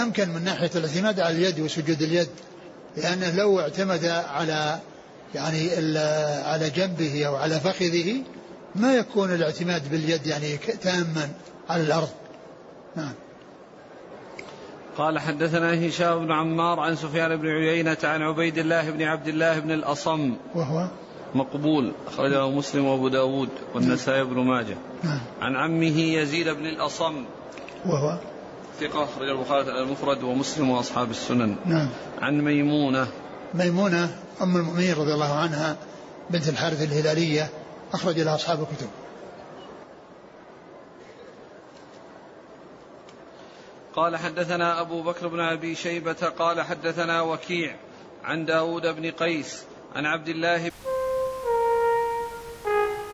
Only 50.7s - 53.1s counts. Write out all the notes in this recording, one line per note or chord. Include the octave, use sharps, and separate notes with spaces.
C5
A#4
G#4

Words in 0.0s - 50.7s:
أمكن من ناحية الاعتماد على اليد وسجود اليد لأنه لو اعتمد على يعني على جنبه أو على فخذه ما يكون الاعتماد باليد يعني تاما على الأرض. نعم. قال حدثنا هشام بن عمار عن سفيان بن عيينة عن عبيد الله بن عبد الله بن الأصم. وهو؟ مقبول أخرجه مسلم وأبو داود والنسائي بن ماجه. نعم. عن عمه يزيد بن الأصم. وهو؟ ثقة أخرج البخاري المفرد ومسلم وأصحاب السنن. نعم. عن ميمونة. ميمونة أم المؤمنين رضي الله عنها بنت الحارث الهلالية أخرج لها أصحاب الكتب. قال حدثنا أبو بكر بن أبي شيبة قال حدثنا وكيع عن داود بن قيس عن عبد الله